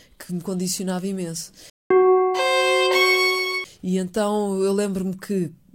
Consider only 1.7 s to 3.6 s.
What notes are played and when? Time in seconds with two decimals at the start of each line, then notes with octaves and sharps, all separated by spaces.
1.90 F#4
2.35 C5
2.93 C#6